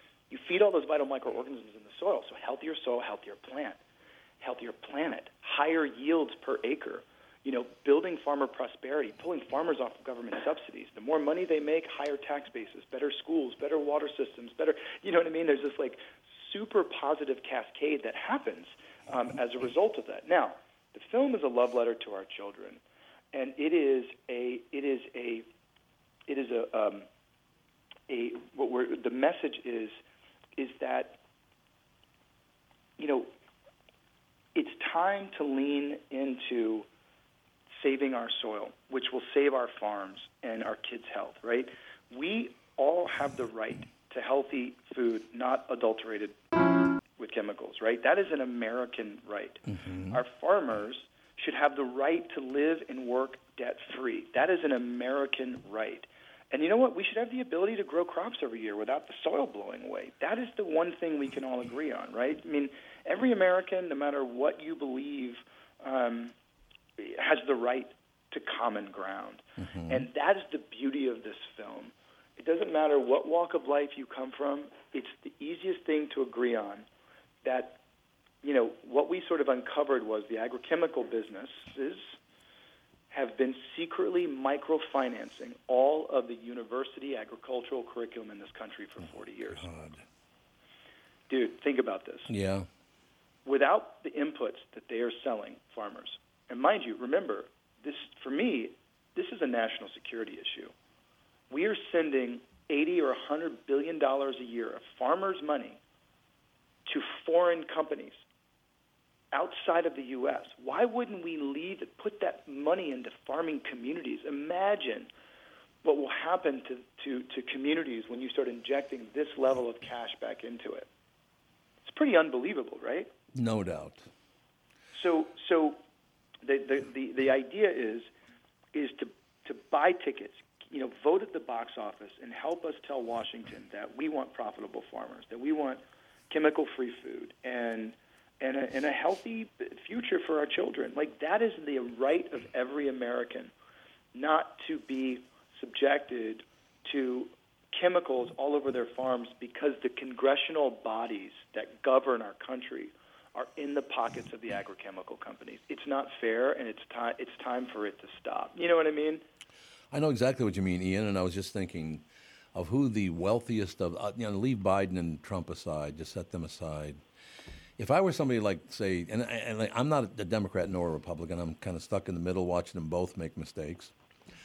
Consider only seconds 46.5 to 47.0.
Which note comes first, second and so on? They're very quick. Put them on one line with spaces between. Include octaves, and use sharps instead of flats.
E4 F3 C#4